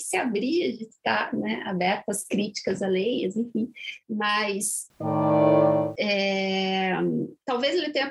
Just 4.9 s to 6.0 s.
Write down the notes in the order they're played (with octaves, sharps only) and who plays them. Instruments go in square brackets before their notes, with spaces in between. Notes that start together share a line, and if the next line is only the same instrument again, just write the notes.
[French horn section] A2 D#3 D5